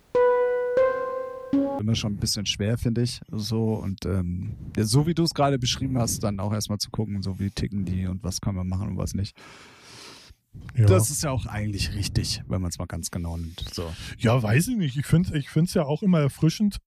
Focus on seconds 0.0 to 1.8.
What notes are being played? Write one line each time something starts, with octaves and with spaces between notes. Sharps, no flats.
B4
C5
C#4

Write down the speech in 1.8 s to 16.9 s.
immer schon ein bisschen schwer, finde ich. So und ähm, ja, so wie du es gerade beschrieben hast, dann auch erstmal zu gucken, so wie ticken die und was kann man machen und was nicht. Ja. Das ist ja auch eigentlich richtig, wenn man es mal ganz genau nimmt. So. Ja, weiß ich nicht. Ich finde ich es ja auch immer erfrischend.